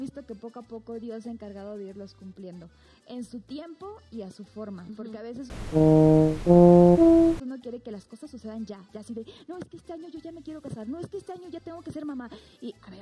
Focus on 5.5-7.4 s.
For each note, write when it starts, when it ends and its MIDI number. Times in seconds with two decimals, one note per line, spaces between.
5.74 6.33 51
6.47 6.95 53
6.98 7.30 64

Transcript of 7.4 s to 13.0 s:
uno quiere que las cosas sucedan ya, ya así de, no, es que este año yo ya me quiero casar, no, es que este año ya tengo que ser mamá. Y, a ver,